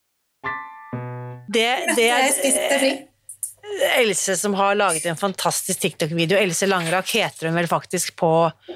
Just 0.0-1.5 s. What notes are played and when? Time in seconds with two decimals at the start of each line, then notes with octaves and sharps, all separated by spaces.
0.44 A5 C6 D6 A6 B6
0.93 B2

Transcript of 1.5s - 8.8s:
Det, det er Else som har laget en fantastisk TikTok-video. Else Langerak heter hun vel faktisk på